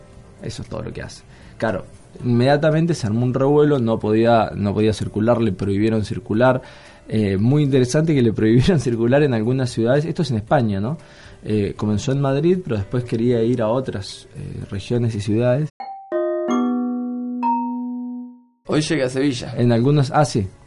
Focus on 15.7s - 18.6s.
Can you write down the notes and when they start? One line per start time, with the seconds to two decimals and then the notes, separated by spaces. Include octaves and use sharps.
15.80 G5
16.12 F4 D#5
16.48 B3 D#4 G4 D6
17.43 A#5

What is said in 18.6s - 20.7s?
Hoy llega a Sevilla. En algunos, ah, sí.